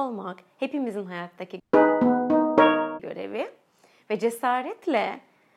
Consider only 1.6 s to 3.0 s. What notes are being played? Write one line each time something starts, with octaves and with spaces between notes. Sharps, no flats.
D#4 G#4 B4
B3
D#4
D#4 A#4 C#5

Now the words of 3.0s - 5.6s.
görevi ve cesaretle